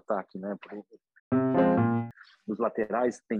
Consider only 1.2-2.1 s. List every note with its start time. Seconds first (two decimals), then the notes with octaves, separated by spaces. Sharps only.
1.32 C3
1.54 F3 G#3 C4
1.77 A#2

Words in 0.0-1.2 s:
ataque, né? Pro,